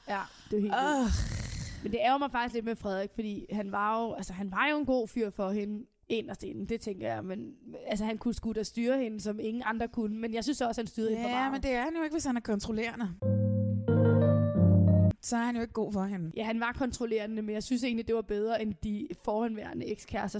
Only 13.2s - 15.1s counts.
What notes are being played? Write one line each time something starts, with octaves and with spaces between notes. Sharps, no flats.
G#2 G3 A#3 C5
G#2 D#3 A#3 A#4
C5
A#4
C5
D5
G2 F3 G#3
D#5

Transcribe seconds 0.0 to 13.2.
Ja, det er helt Åh. vildt. Men det ærger mig faktisk lidt med Frederik, fordi han var jo, altså, han var jo en god fyr for hende inderst inden, det tænker jeg. Men altså, han kunne sgu da styre hende, som ingen andre kunne. Men jeg synes også, han styrede hende for Ja, meget. men det er han jo ikke, hvis han er kontrollerende.